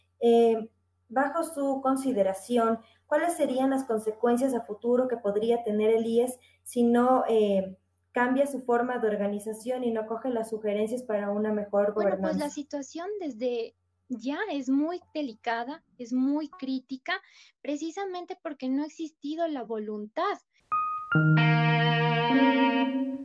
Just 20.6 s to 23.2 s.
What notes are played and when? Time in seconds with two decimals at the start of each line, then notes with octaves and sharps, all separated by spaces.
20.72 D#6
21.12 D#3 F6
21.38 A#3
22.30 C4 C#4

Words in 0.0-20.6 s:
Eh, bajo su consideración, ¿cuáles serían las consecuencias a futuro que podría tener el IES si no eh, cambia su forma de organización y no coge las sugerencias para una mejor gobernanza? Bueno, pues la situación desde ya es muy delicada, es muy crítica, precisamente porque no ha existido la voluntad